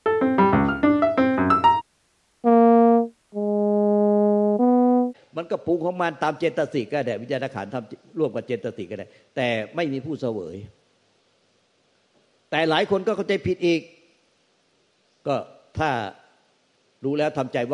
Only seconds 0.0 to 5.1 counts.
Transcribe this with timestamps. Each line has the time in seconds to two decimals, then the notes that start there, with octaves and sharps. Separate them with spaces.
0.06 A4
0.21 C4
0.38 G3
0.53 C#2
0.68 F6
0.83 D4
1.02 E5
1.17 C4
1.38 F#2
1.50 E6
1.64 A#5
2.45 A#3
3.35 G#3
4.59 B3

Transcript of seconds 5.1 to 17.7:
มันก็ปรุงของมันตามเจตสิกก็ได้วิจารณขันทำร่วมกับเจตสิกก็ได้แต่ไม่มีผู้เสวยแต่หลายคนก็เข้าใจผิดอีกก็ถ้ารู้แล้วทำใจ